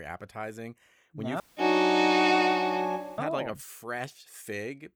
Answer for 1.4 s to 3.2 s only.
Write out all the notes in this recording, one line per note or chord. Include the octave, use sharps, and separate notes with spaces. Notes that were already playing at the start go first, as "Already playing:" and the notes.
F#3 D4 D#4 F#4 G#5